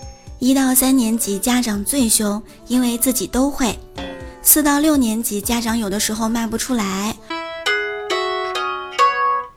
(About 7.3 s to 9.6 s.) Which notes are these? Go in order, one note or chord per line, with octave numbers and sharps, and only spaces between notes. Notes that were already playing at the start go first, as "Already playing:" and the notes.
Already playing: E4 E5
G#4 F#5
F#4 E5
C#4 D#5
B3 C#5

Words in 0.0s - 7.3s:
一到三年级家长最凶，因为自己都会；四到六年级家长有的时候骂不出来，